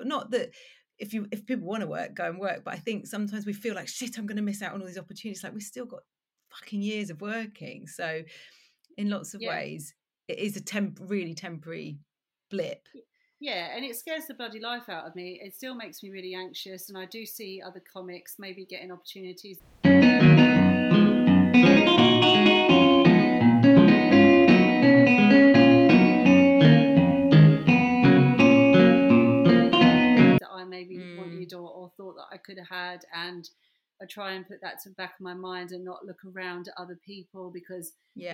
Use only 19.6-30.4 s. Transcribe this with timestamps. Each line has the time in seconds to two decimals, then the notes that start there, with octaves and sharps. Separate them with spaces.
19.85 F#2 C#4
20.02 B3 D#4
20.20 D#3 F#3 A#3
20.38 B3 D#4
20.56 F#2
20.91 F3 G#3
21.27 F#2
21.54 B3
21.63 F3 G#3 C#4
21.77 D#4
21.87 F4
21.98 A#2 D#4 F#4
22.22 D#4 F#4
22.34 G#3
22.46 D#4 F#4
22.69 F2 C#4 F4
23.05 F3 G#3 B3 D#4
23.41 A#2
23.64 C#4
23.77 F3 G#3
23.88 B3 D#4
24.11 G#2 C#4 F4
24.48 F#3 A#3 B3 D#4
24.83 B2 C#4
25.07 B3
25.18 G#3
25.31 C#4
25.54 A#2 C#4 F4
25.89 F#3 A#3 B3 D#4
26.25 F#2 C#4
26.61 D#3 A#3
26.97 F2
27.32 D#3 G#3
27.67 F2 B3
28.04 C#3 F#3 A#3
28.39 A#2 C#4
28.74 F#3
28.79 A#3
29.10 A#2
29.46 F3 A#3
29.73 F4
29.81 F2 B3 D#4
30.17 C#3 F#3 A#3